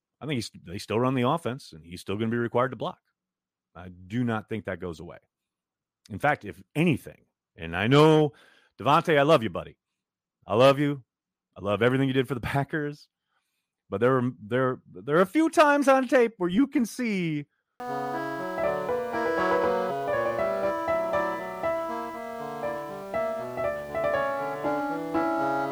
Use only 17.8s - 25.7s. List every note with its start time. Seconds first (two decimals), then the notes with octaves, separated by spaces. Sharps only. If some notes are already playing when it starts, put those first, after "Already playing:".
Already playing: B3
17.88 C#3
18.13 E4
18.38 F#3
18.58 E5
18.63 D3 D5
18.88 A#3 B4
19.13 E4 A#4
19.26 B4
19.38 F#3 C#5
19.51 B4
19.64 A#3 B4
19.88 C#3
20.08 D5
20.13 A#2 C#5
20.25 D5
20.38 G3 E5
20.63 E4 D5
20.88 F#3 E5
21.13 E4 D5
21.39 F#3
21.63 E4 E5
21.88 A#3
22.13 A#3
22.39 D3
22.63 E4 D5
22.88 G3
23.13 A#3 E5
23.38 B2
23.57 E5
23.64 D2 D5
23.88 D3
23.95 E5
24.04 D5
24.14 C#4 C#5
24.39 D3
24.64 C#4 D4
24.89 E3
25.14 C#4 E4
25.39 C#3